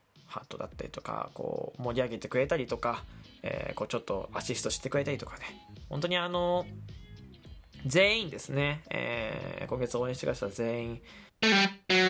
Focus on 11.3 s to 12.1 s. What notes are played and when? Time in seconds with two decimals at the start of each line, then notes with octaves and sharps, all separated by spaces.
11.43 A3
11.52 G3
11.90 F#3